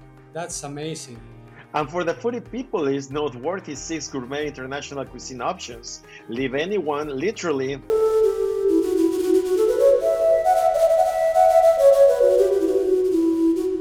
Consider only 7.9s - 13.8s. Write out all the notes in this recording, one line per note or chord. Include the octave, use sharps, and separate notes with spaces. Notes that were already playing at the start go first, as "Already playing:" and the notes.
Already playing: A4
G4
E4
F#4
E4
F#4
E4
F#4
F#4
F#4
A4
B4
C#5
E5
F#5
E5
D5
E5
E5
F#5
E5
F#5
E5
E5
C#5
C#5
B4
F#4
G4
G4
E4
F#4
F#4
E4
F#4